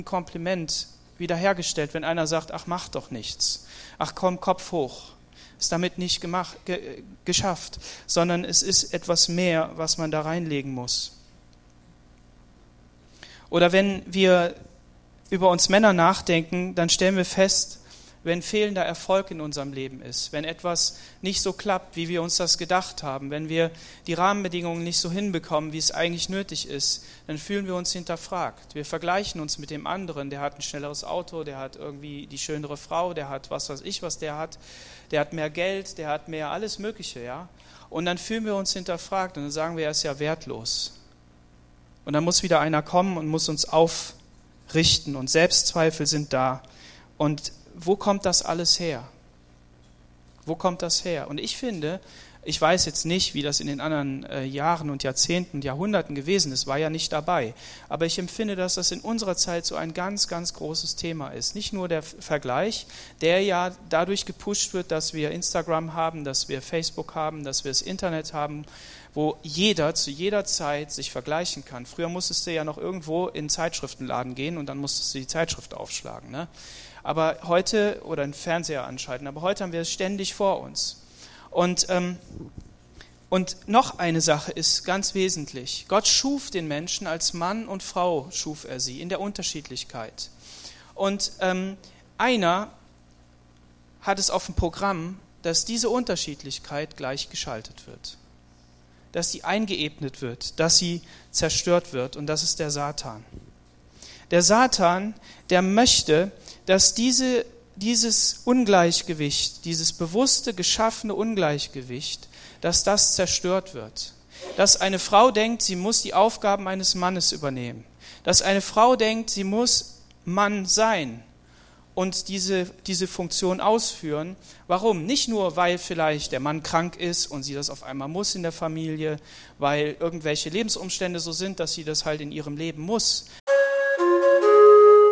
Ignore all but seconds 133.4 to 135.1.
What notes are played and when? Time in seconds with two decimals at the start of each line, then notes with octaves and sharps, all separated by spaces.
133.48 C#5
133.99 F4
134.22 C#5
134.42 G#4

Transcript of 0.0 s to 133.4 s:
Kompliment wiederhergestellt, wenn einer sagt, ach mach doch nichts, ach komm, Kopf hoch. Ist damit nicht gemacht, ge, geschafft, sondern es ist etwas mehr, was man da reinlegen muss. Oder wenn wir über uns Männer nachdenken, dann stellen wir fest, wenn fehlender Erfolg in unserem Leben ist, wenn etwas nicht so klappt, wie wir uns das gedacht haben, wenn wir die Rahmenbedingungen nicht so hinbekommen, wie es eigentlich nötig ist, dann fühlen wir uns hinterfragt. Wir vergleichen uns mit dem anderen, der hat ein schnelleres Auto, der hat irgendwie die schönere Frau, der hat was weiß ich, was der hat, der hat mehr Geld, der hat mehr alles Mögliche, ja. Und dann fühlen wir uns hinterfragt und dann sagen wir, er ist ja wertlos. Und dann muss wieder einer kommen und muss uns aufrichten und Selbstzweifel sind da. Und wo kommt das alles her? Wo kommt das her? Und ich finde, ich weiß jetzt nicht, wie das in den anderen äh, Jahren und Jahrzehnten, Jahrhunderten gewesen ist, war ja nicht dabei. Aber ich empfinde, dass das in unserer Zeit so ein ganz, ganz großes Thema ist. Nicht nur der Vergleich, der ja dadurch gepusht wird, dass wir Instagram haben, dass wir Facebook haben, dass wir das Internet haben, wo jeder zu jeder Zeit sich vergleichen kann. Früher musstest du ja noch irgendwo in Zeitschriftenladen gehen und dann musstest du die Zeitschrift aufschlagen. Ne? Aber heute, oder einen Fernseher anschalten, aber heute haben wir es ständig vor uns. Und, ähm, und noch eine Sache ist ganz wesentlich. Gott schuf den Menschen als Mann und Frau, schuf er sie, in der Unterschiedlichkeit. Und ähm, einer hat es auf dem Programm, dass diese Unterschiedlichkeit gleich geschaltet wird. Dass sie eingeebnet wird, dass sie zerstört wird. Und das ist der Satan. Der Satan, der möchte, dass diese, dieses Ungleichgewicht, dieses bewusste geschaffene Ungleichgewicht, dass das zerstört wird. Dass eine Frau denkt, sie muss die Aufgaben eines Mannes übernehmen. Dass eine Frau denkt, sie muss Mann sein und diese, diese Funktion ausführen. Warum? Nicht nur, weil vielleicht der Mann krank ist und sie das auf einmal muss in der Familie, weil irgendwelche Lebensumstände so sind, dass sie das halt in ihrem Leben muss.